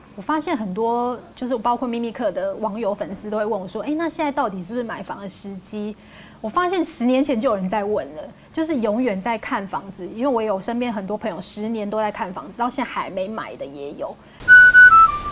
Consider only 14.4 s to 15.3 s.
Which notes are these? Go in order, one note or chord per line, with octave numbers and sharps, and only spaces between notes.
F#6
F#6
E6
D6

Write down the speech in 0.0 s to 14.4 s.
我发现很多就是包括秘密客的网友粉丝都会问我说，哎，那现在到底是不是买房的时机？我发现十年前就有人在问了，就是永远在看房子，因为我有身边很多朋友十年都在看房子，到现在还没买的也有。